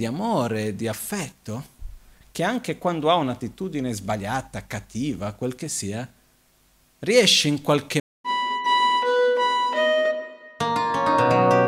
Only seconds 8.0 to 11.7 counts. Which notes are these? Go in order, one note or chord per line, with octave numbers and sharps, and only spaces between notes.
B5
B5
B4
B5
D#5
A#3
F4
C#4
D#4
B2
F#3
G4